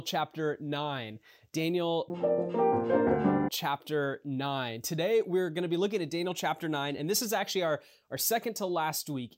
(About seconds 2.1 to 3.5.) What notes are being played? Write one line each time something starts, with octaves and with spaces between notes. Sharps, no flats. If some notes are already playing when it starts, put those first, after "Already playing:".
Already playing: F3
C4 A#4 D5
F3
A#3 G4
A#2
A#3 D4 F4 C5
D2
D3 G3 D4